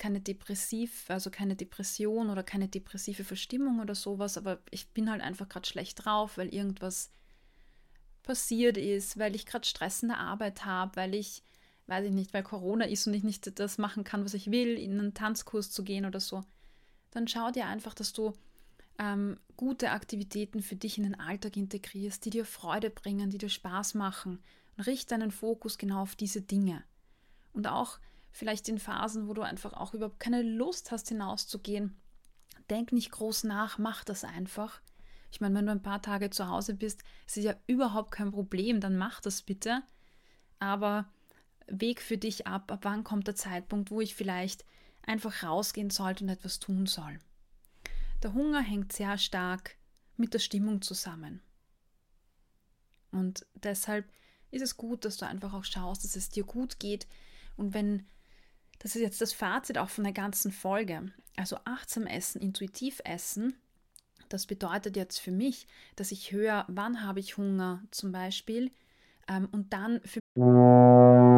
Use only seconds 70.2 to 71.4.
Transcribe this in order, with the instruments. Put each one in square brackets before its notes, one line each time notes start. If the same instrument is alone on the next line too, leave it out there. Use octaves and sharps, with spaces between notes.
[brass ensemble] B2